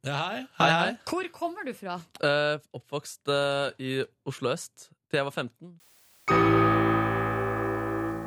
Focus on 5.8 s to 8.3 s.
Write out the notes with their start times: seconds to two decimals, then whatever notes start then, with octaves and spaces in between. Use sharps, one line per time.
6.28 A1 E3 G4 D#6 C#7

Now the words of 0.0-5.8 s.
Ja, hei. Hei, hei. Hvor kommer du fra? Eh, oppvokst eh, i Oslo øst til jeg var 15.